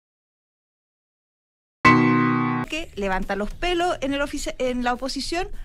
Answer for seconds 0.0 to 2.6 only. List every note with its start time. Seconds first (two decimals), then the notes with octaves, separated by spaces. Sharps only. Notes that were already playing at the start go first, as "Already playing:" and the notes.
1.85 B2 D#3 C6 B6 C#7 E7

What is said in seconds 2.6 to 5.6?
que levanta los pelos en, el en la oposición,